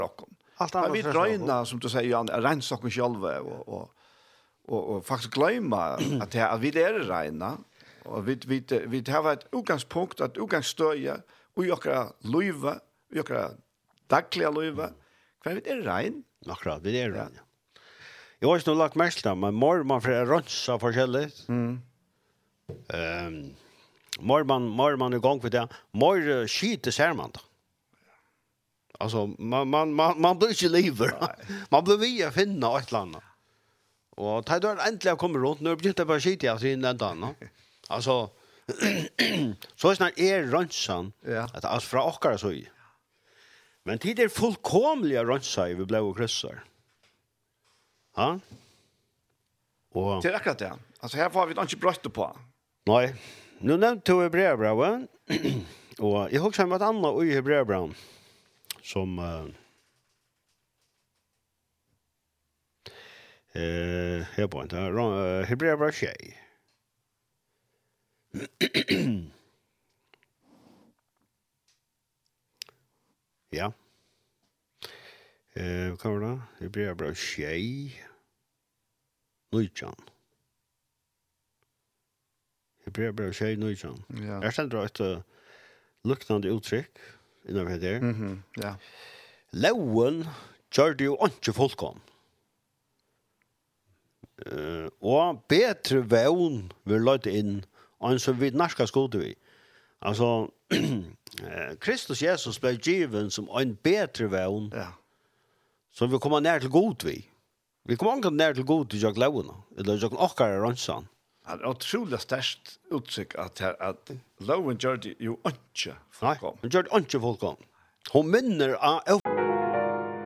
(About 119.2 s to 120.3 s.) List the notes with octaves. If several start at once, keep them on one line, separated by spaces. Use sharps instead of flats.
G#2 D#3 F#3 G#4 B4
F#4 A#4
F4
F4
A#4 D5